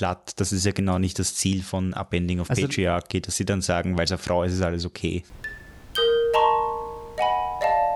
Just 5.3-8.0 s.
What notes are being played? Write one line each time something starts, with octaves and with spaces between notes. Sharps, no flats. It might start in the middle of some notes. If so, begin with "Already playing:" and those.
A6
A#4 D#6 G6 G7
D#5 A5 A#5 C6 C#6
D#5 F#5 G#5 B5
D5 D#5 F5 A5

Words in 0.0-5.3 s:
platt. Das ist ja genau nicht das Ziel von Upending of Also- Patriarchy, dass sie dann sagen, weil es eine Frau ist, ist alles okay.